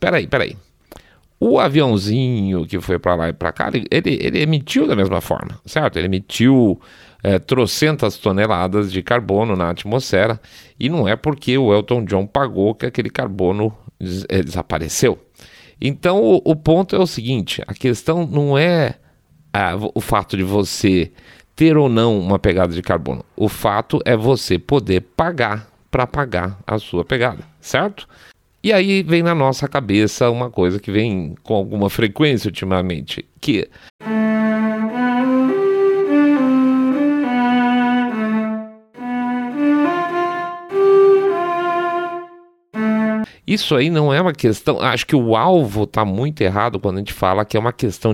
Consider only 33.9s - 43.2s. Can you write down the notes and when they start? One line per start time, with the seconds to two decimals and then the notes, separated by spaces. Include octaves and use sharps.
34.03 A3
34.91 B3
35.20 C4
35.48 G4
36.07 D4
36.36 C4
36.95 D4
37.23 B3
38.11 A3
38.98 B3
39.55 D4
39.85 F4
40.13 F4
40.72 G4
41.30 F4
42.75 A3